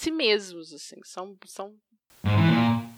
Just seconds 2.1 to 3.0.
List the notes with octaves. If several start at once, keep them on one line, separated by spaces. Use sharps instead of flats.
G#2
E3
A#2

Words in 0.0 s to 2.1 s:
si mesmos, assim, são, são